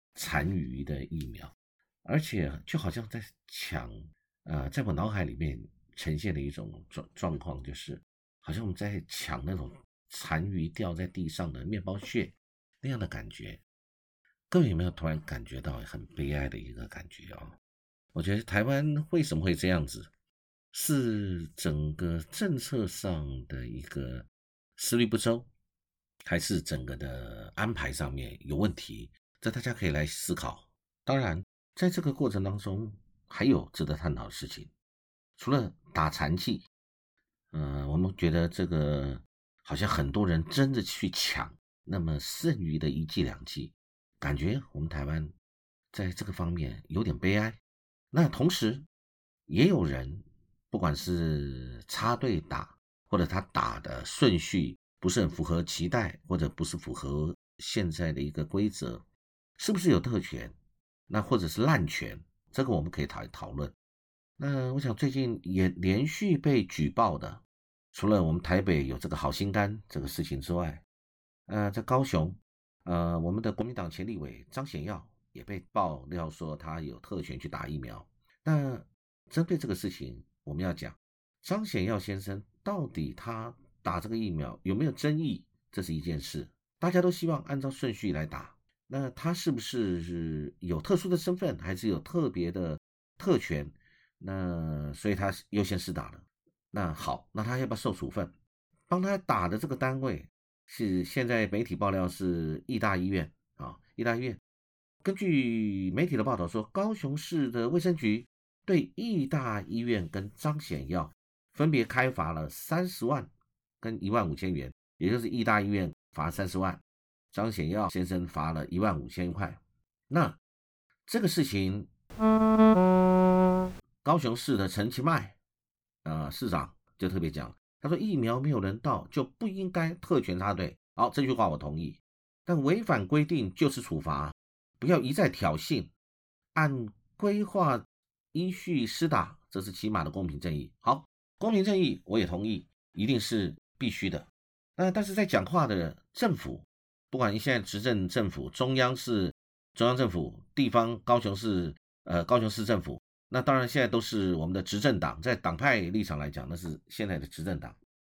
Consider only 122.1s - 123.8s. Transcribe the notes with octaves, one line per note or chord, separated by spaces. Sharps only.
A3
A3
A3
F#3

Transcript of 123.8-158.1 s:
高雄市的陈其迈，呃，市长就特别讲，他说疫苗没有人到，就不应该特权插队。好，这句话我同意，但违反规定就是处罚，不要一再挑衅，按规划依序施打，这是起码的公平正义。好，公平正义我也同意，一定是必须的。那但是在讲话的政府，不管你现在执政政府，中央是中央政府，地方高雄市呃高雄市政府，那当然现在都是我们的执政党，在党派立场来讲，那是现在的执政党。